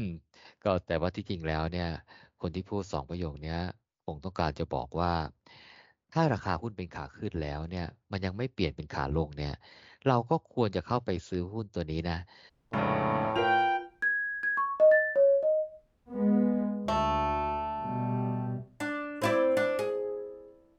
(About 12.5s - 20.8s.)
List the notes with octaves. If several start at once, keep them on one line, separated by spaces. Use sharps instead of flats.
F1 A#1 A2 C#3 G#3 D4
F4 A#4 B4 G5 F7
G#6
G#6
C#6
D#5
A6
C#5
D#5
G#3 B3
D2 A3
B2 G3
D4
C4 E4 D5
D4
G#4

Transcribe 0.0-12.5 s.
ก็แต่ว่าที่จริงแล้วเนี่ยคนที่พูดสองประโยคนี้คงต้องการจะบอกว่าถ้าราคาหุ้นเป็นขาขึ้นแล้วเนี่ย มันยังไม่เปลี่ยนเป็นขาลงเนี่ยเราก็ควรจะเข้าไปซื้อหุ้นตัวนี้นะ